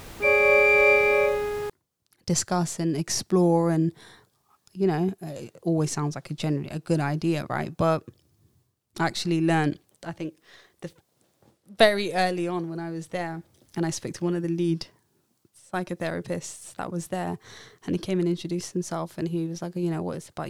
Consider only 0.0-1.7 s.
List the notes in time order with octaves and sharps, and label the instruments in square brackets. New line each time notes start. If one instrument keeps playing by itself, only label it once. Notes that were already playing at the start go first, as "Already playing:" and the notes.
[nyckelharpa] G#4 [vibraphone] C#5 D5 C#6 [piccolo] D7